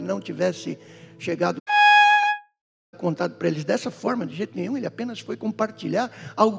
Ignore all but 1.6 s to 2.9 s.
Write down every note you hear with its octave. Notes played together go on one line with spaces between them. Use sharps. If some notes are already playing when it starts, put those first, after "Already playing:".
G#5